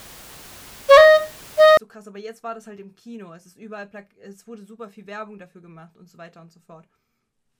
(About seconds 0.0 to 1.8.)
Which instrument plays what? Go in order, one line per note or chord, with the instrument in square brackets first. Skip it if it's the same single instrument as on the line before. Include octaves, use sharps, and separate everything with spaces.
[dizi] C#5
D#5
D#5